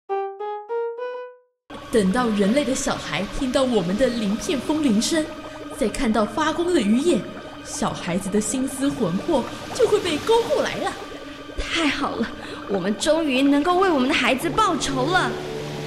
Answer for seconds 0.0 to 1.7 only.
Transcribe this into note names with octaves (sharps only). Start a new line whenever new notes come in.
G4
G#4
A#4
B4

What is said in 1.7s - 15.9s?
等到人类的小孩听到我们的鳞片风铃声，再看到发光的鱼眼，小孩子的心思魂魄就会被勾过来了。太好了，我们终于能够为我们的孩子报仇了。